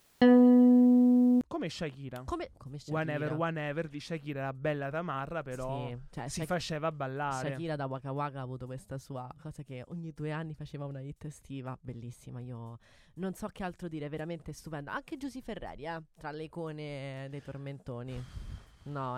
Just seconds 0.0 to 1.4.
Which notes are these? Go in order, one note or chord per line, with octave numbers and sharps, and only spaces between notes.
B3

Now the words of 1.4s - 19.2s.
Come Shakira. Come, come Shakira. Whenever, whenever di Shakira era bella tamarra, però Sì, cioè, si Shak- faceva ballare. Shakira da Waka Waka ha avuto questa sua cosa che ogni due anni faceva una hit estiva, bellissima, io non so che altro dire, veramente stupenda. Anche Giusy Ferreri, eh, tra le icone dei tormentoni. No,